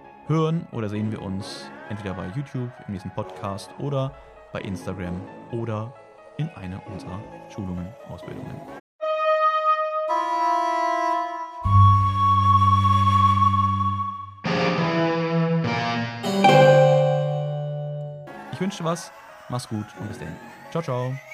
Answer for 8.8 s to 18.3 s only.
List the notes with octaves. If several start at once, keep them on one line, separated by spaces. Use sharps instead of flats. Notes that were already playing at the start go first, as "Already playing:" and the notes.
D#5
E4 F4 E5
G2 C#6
F3 A#3 D4 G4 G#4
E3
A#2 A#3
F#3 G3 E4
D3 F#4 C5 G5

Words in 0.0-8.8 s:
hören oder sehen wir uns entweder bei YouTube im nächsten Podcast oder bei Instagram oder in einer unserer Schulungen, Ausbildungen.